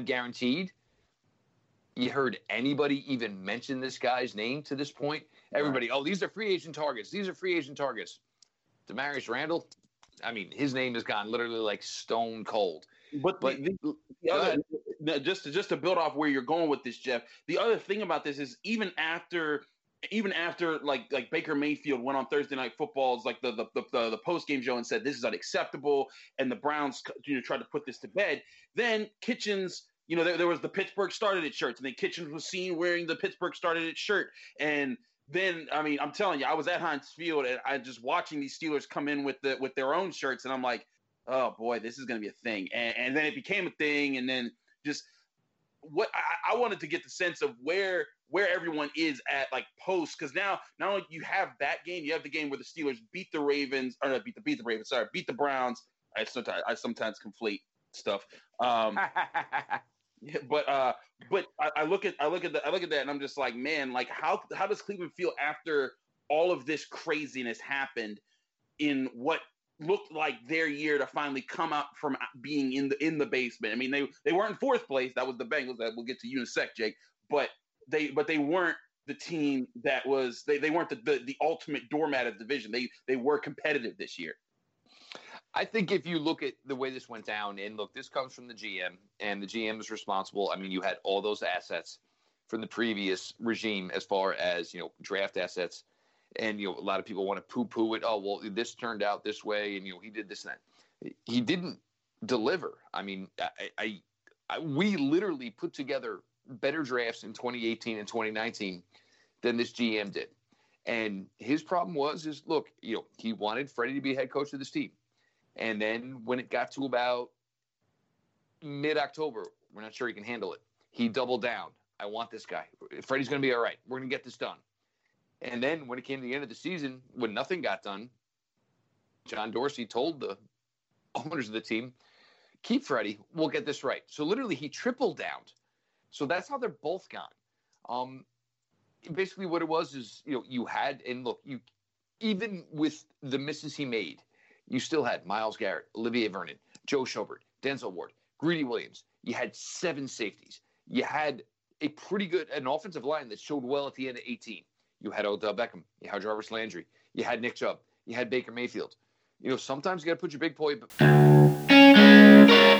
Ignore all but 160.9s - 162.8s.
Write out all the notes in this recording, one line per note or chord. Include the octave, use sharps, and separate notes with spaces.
D2
C#4
G#3 C#4
A#4 C#5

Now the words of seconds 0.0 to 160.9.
guaranteed. You heard anybody even mention this guy's name to this point? Everybody oh these are free agent targets. These are free agent targets. Damarious Randall, I mean, his name has gone literally like stone cold. But, But- the, the, the other, no, just to, just to build off where you're going with this, Jeff. The other thing about this is even after even after like like Baker Mayfield went on Thursday Night Football's like the the the, the post game show and said this is unacceptable, and the Browns you know tried to put this to bed. Then Kitchens. You know, there, there was the Pittsburgh started it shirts, and then Kitchens was seen wearing the Pittsburgh started it shirt. And then, I mean, I'm telling you, I was at Heinz Field, and I just watching these Steelers come in with the with their own shirts, and I'm like, oh boy, this is going to be a thing. And, and then it became a thing, and then just what I, I wanted to get the sense of where where everyone is at like post because now not only you have that game, you have the game where the Steelers beat the Ravens or not beat the beat the Ravens, sorry, beat the Browns. I sometimes I sometimes conflate stuff. Um, but uh, but I, I look at I look at the, I look at that and I'm just like, man, like how how does Cleveland feel after all of this craziness happened in what looked like their year to finally come out from being in the in the basement. I mean, they they weren't in fourth place. That was the Bengals. That we'll get to you in a sec, Jake. But they but they weren't the team that was they, they weren't the, the the ultimate doormat of the division. They they were competitive this year. I think if you look at the way this went down, and look, this comes from the GM, and the GM is responsible. I mean, you had all those assets from the previous regime as far as you know draft assets, and you know a lot of people want to poo-poo it. Oh well, this turned out this way, and you know he did this and that. He didn't deliver. I mean, I, I, I we literally put together better drafts in 2018 and 2019 than this GM did. And his problem was, is look, you know, he wanted Freddie to be head coach of this team. And then when it got to about mid October, we're not sure he can handle it. He doubled down. I want this guy. Freddie's going to be all right. We're going to get this done. And then when it came to the end of the season, when nothing got done, John Dorsey told the owners of the team, keep Freddie. We'll get this right. So literally, he tripled down. So that's how they're both gone. Um, basically, what it was is, you know, you had, and look, you even with the misses he made, you still had Myles Garrett, Olivier Vernon, Joe Schobert, Denzel Ward, Greedy Williams. You had seven safeties. You had a pretty good an offensive line that showed well at the end of 18. You had Odell Beckham. You had Jarvis Landry. You had Nick Chubb. You had Baker Mayfield. You know, sometimes you got to put your big boy